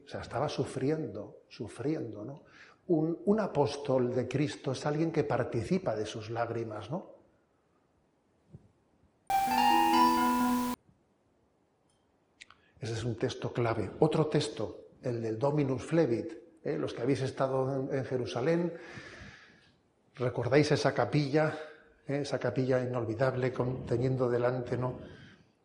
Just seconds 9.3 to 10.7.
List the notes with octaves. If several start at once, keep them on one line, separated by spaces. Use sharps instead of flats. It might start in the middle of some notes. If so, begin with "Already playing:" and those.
Already playing: G5
B3 A5
G#5 A#5
E4
B3 A5 B5
B3
B3